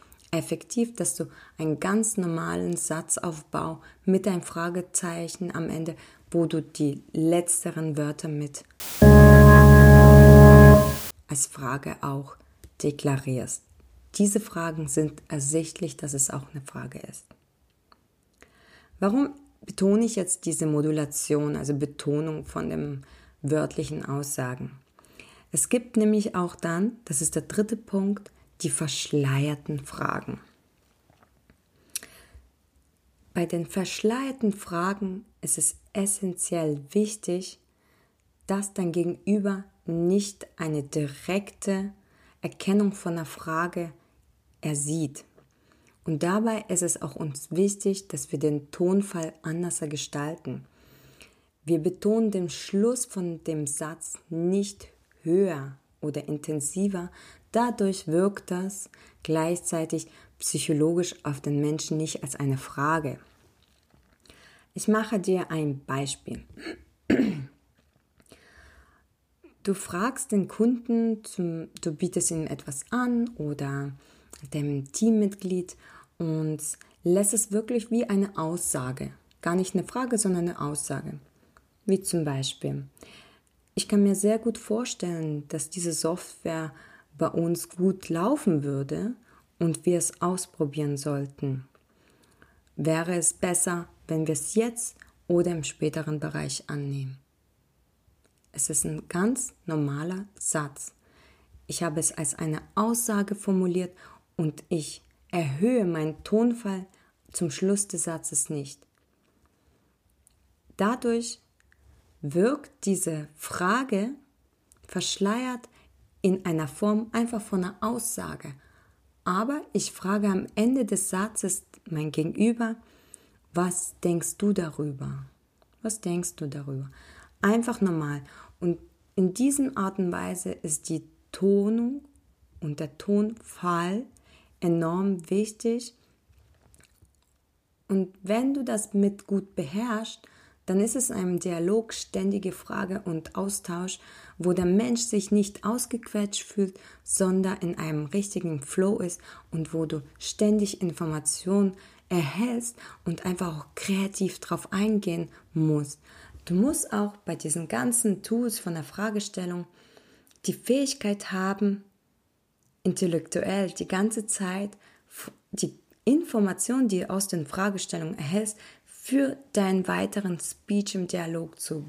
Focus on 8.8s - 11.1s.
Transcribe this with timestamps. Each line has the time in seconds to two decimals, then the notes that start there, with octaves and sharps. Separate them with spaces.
9.02 D2 C#3 G#3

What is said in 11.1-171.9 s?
als Frage auch deklarierst. Diese Fragen sind ersichtlich, dass es auch eine Frage ist. Warum betone ich jetzt diese Modulation, also Betonung von den wörtlichen Aussagen? Es gibt nämlich auch dann, das ist der dritte Punkt, die verschleierten Fragen. Bei den verschleierten Fragen ist es essentiell wichtig, dass dein Gegenüber nicht eine direkte Erkennung von der Frage ersieht. Und dabei ist es auch uns wichtig, dass wir den Tonfall anders gestalten. Wir betonen den Schluss von dem Satz nicht höher oder intensiver. Dadurch wirkt das gleichzeitig psychologisch auf den Menschen nicht als eine Frage. Ich mache dir ein Beispiel. Du fragst den Kunden, zum, du bietest ihm etwas an oder dem Teammitglied und lässt es wirklich wie eine Aussage. Gar nicht eine Frage, sondern eine Aussage. Wie zum Beispiel, ich kann mir sehr gut vorstellen, dass diese Software bei uns gut laufen würde und wir es ausprobieren sollten. Wäre es besser, wenn wir es jetzt oder im späteren Bereich annehmen? Es ist ein ganz normaler Satz. Ich habe es als eine Aussage formuliert und ich erhöhe meinen Tonfall zum Schluss des Satzes nicht. Dadurch wirkt diese Frage verschleiert in einer Form einfach von einer Aussage. Aber ich frage am Ende des Satzes mein Gegenüber, was denkst du darüber? Was denkst du darüber? Einfach normal. Und in diesen Art und Weise ist die Tonung und der Tonfall enorm wichtig. Und wenn du das mit gut beherrschst, dann ist es einem Dialog ständige Frage und Austausch, wo der Mensch sich nicht ausgequetscht fühlt, sondern in einem richtigen Flow ist und wo du ständig Informationen erhältst und einfach auch kreativ drauf eingehen musst. Du musst auch bei diesen ganzen Tools von der Fragestellung die Fähigkeit haben, intellektuell die ganze Zeit die Informationen, die du aus den Fragestellungen erhältst, für deinen weiteren Speech im Dialog zu